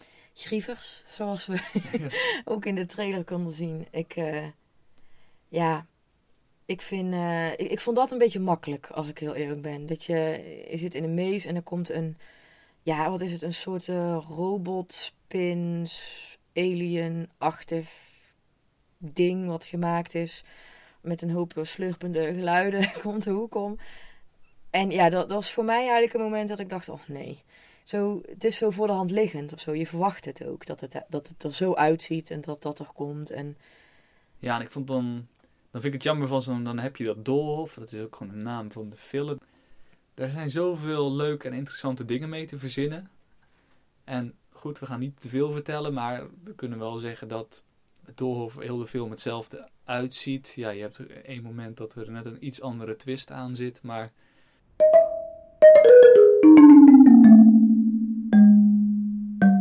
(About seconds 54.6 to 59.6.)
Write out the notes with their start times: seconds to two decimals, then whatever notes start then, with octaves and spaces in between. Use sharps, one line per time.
54.80 D#5
54.94 E5
55.62 D#5
55.75 D5
55.85 A#4
55.89 B4
56.03 A#4
56.16 G#4
56.43 D#4
56.57 D4
56.70 C#4
56.88 C4
57.06 A#3
57.24 A3
58.33 G#3
59.42 G3